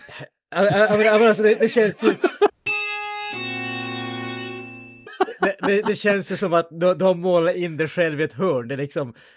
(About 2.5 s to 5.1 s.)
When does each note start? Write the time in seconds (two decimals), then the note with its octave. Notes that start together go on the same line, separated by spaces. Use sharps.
2.67 G#4 E7
3.34 A#2 C4 F#4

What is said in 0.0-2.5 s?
Alltså, det, det känns ju...